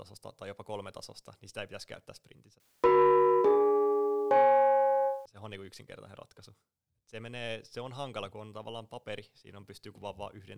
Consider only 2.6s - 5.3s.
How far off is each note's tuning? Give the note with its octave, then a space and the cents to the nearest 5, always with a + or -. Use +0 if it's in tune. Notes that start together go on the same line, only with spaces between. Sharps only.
F#4 +0 A#4 +40 B5 +15
D4 -5 G#4 +0
C#5 -45 G#5 +0